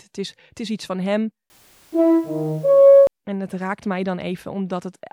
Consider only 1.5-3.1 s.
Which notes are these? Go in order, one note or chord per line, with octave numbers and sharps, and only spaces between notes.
E4
D#3
C#5